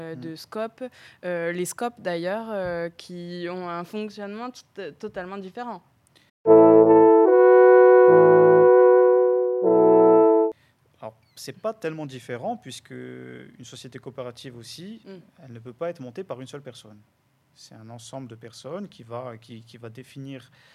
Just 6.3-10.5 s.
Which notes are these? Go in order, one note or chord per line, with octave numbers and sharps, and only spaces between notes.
A2 E3 E4 A4
E4 A4
F#4 B4
A2 E3
B2 F#3 E4 A4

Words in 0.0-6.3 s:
mm. de SCOP. Euh, les SCOP, d'ailleurs, euh, qui ont un fonctionnement totalement différent.